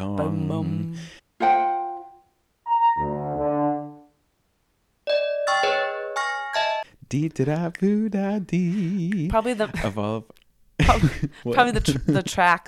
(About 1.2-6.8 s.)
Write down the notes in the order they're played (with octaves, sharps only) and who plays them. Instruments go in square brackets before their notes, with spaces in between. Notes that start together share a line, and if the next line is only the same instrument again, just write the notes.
[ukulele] F4 C5 F#5 G5
[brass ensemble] A#5
D2
D3
[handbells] D5 D#5
G5 C#6 E6 F6 A6
G#4 B4 C#5 D#5
G#5 C#6 F6 A#6
D#5 E5 A5 G#6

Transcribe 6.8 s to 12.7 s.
Dee da da da dee. Probably the Of all of What? probably the tr- the track